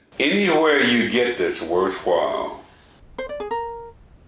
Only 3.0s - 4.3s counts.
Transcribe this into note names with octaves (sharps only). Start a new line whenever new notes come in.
C5
D5
G#4
A#4